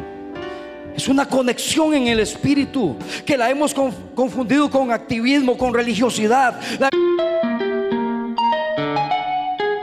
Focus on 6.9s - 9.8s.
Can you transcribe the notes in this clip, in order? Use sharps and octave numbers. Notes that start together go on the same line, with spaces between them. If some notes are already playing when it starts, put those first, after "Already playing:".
F4
E5
A#3
G4
A#3
A#5
D#5
D3
G#5
F#5
G#4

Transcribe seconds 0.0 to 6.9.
Es una conexión en el espíritu que la hemos confundido con activismo, con religiosidad, la